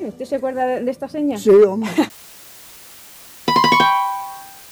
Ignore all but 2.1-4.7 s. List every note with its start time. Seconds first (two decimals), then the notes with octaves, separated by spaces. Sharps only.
3.48 B5
3.56 C6
3.64 B5
3.72 C#6
3.80 G5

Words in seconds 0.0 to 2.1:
¿Usted se acuerda de esta seña? sí, hombre,